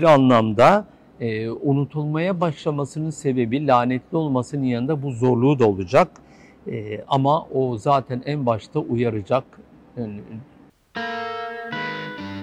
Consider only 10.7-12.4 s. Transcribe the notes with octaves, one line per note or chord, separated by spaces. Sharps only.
A#3 A4 B5
D#3 G#3 B4
G2 D4